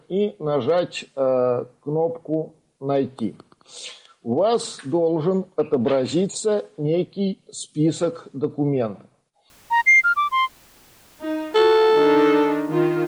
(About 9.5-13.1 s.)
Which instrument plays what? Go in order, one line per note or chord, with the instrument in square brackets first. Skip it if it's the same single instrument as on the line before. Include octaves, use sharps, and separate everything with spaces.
[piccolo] A#5
C7
F6
D6
C6
[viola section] D#4
[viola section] F4 F#4 [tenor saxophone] A4
[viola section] D#3 D4 D#4
D#3 F4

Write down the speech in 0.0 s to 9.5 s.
и нажать э, кнопку «Найти». У вас должен отобразиться некий список документов.